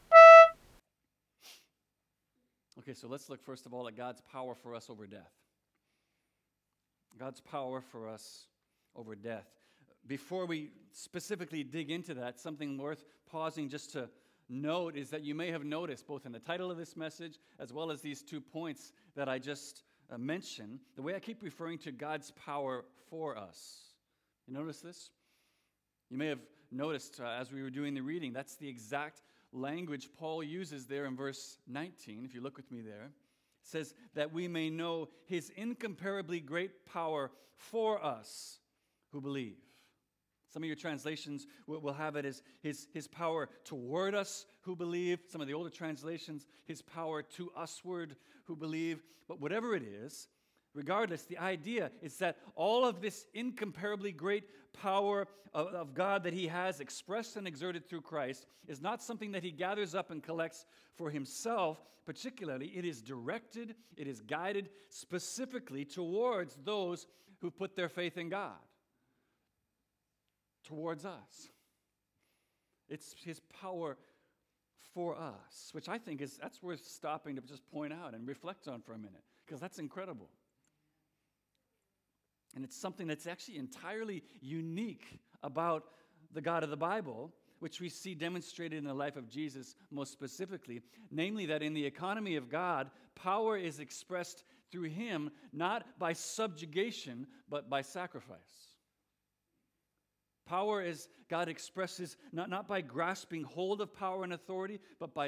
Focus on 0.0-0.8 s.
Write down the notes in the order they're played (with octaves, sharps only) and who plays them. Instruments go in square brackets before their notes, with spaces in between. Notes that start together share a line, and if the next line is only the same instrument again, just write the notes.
[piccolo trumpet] E5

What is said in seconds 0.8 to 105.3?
Okay, so let's look first of all at God's power for us over death. God's power for us over death. Before we specifically dig into that, something worth pausing just to note is that you may have noticed, both in the title of this message as well as these two points that I just uh, mentioned, the way I keep referring to God's power for us. You notice this? You may have noticed uh, as we were doing the reading, that's the exact language Paul uses there in verse 19. If you look with me there, says that we may know his incomparably great power for us who believe. Some of your translations will have it as his, his power toward us who believe. Some of the older translations, his power to usward who believe. But whatever it is, Regardless, the idea is that all of this incomparably great power of, of, God that He has expressed and exerted through Christ is not something that He gathers up and collects for Himself, particularly. It is directed, it is guided specifically towards those who put their faith in God, towards us. It's His power for us, which I think is that's worth stopping to just point out and reflect on for a minute, because that's incredible. And it's something that's actually entirely unique about the God of the Bible, which we see demonstrated in the life of Jesus most specifically. Namely, that in the economy of God, power is expressed through Him not by subjugation, but by sacrifice. Power is God expresses not, not by grasping hold of power and authority, but by